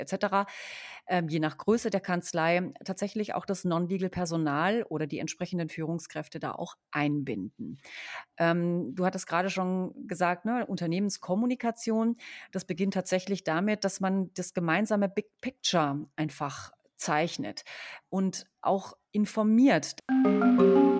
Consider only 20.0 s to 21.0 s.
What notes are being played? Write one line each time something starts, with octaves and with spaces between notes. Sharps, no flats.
C4
G3 G#4
B3
F#3 G4
C#4